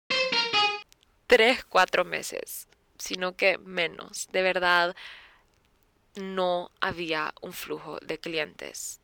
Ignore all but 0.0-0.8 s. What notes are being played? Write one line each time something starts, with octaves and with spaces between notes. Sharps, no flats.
C5
A#4
G#4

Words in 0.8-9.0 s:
3, 4 meses, sino que menos. De verdad, no había un flujo de clientes.